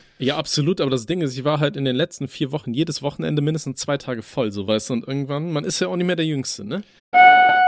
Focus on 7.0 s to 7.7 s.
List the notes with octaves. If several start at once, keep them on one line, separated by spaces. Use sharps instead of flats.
F#5